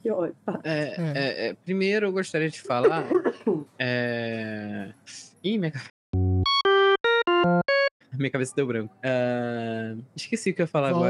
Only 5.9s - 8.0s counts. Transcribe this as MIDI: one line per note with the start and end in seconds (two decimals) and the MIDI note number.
6.13 6.43 42
6.46 6.60 85
6.65 6.95 67
7.04 7.21 70
7.27 7.43 65
7.44 7.61 53
7.68 7.87 73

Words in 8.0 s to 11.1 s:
minha cabeça deu branco. Uh, esqueci o que eu ia falar agora.